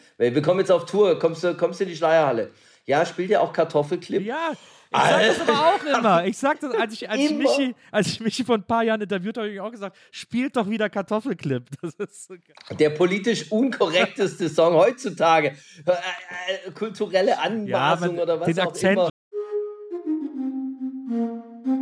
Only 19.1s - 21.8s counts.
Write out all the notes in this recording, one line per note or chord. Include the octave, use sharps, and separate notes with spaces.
G#4
F4
D#4
C#4
C4
C4
A#3
C4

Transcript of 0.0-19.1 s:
wir kommen jetzt auf Tour, kommst du kommst du in die Schleierhalle? Ja, spielt ihr auch Kartoffelclip? ja, ich sag das aber auch immer. Ich sag das, als ich, als ich. Michi, als ich Michi vor ein paar Jahren interviewt habe, habe ich auch gesagt, spielt doch wieder Kartoffelclip. Das ist so geil. Der politisch unkorrekteste Song heutzutage. Äh, äh, kulturelle Ja, Anmaßung aber oder was den auch Akzent immer.